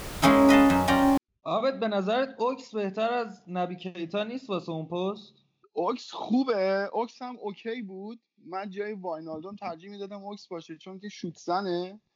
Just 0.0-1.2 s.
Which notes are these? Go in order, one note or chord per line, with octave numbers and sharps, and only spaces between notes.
G#3 A#3 C#4 D#4 E4
B4 D#5 F5 A5
F#2
C#4 F4 D5 G5 A#5